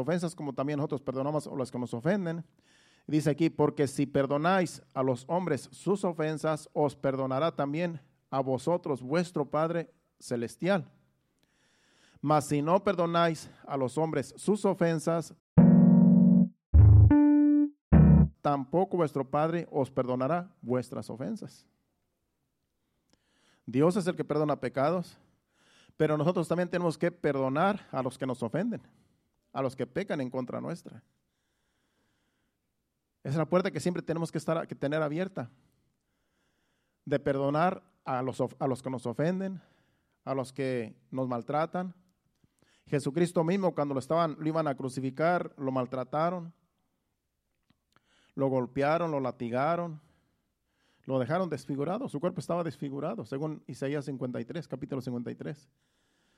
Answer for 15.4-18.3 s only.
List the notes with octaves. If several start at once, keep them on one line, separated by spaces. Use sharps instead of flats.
E3 F#3 A#3
D#2 G#2
D4
D2 D#3 F#3 A3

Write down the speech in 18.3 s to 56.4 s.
tampoco vuestro Padre os perdonará vuestras ofensas. Dios es el que perdona pecados, pero nosotros también tenemos que perdonar a los que nos ofenden, a los que pecan en contra nuestra. Esa es la puerta que siempre tenemos que, estar, que tener abierta, de perdonar a los, a los que nos ofenden, a los que nos maltratan, Jesucristo mismo cuando lo, estaban, lo iban a crucificar, lo maltrataron, lo golpearon, lo latigaron, lo dejaron desfigurado, su cuerpo estaba desfigurado, según Isaías 53, capítulo 53.